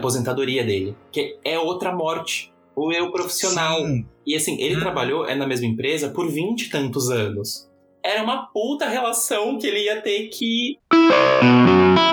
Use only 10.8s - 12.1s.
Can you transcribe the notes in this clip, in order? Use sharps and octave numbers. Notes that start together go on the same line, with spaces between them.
E4
C5 D5
B2
F#2 F#3
E4